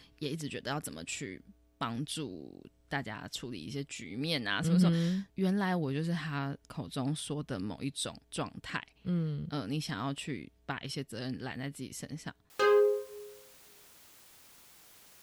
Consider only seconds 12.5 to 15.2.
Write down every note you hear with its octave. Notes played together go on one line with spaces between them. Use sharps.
G#4 C5